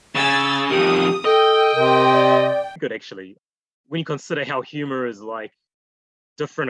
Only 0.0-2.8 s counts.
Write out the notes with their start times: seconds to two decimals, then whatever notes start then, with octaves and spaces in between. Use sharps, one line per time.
0.15 C#3 G#5 E6 A6
0.70 F2 D#3 G4 D#6
1.25 A4 D#5 G5
1.75 C3 A#4
2.13 D5